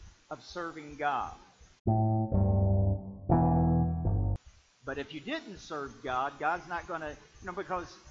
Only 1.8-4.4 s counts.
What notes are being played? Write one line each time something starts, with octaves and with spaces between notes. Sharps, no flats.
A2
D1 G2
E1 E3 B3
G1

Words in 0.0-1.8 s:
of serving God.